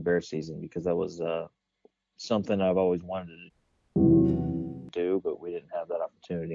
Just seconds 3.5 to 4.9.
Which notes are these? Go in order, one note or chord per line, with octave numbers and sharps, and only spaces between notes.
E2 C3 D#3 F#3